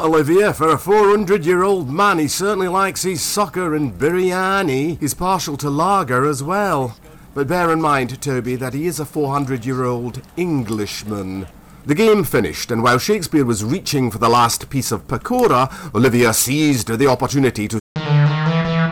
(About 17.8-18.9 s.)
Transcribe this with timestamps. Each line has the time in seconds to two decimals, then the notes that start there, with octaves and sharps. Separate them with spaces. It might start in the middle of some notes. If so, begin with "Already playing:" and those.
17.96 D#3
18.05 D3
18.26 D#3
18.46 E3
18.65 E3